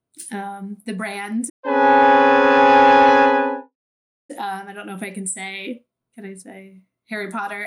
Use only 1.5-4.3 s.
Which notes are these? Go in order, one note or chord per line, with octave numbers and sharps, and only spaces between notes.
C4 C#4 G#4 B4 G#5 A5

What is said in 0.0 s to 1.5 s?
um, the brand.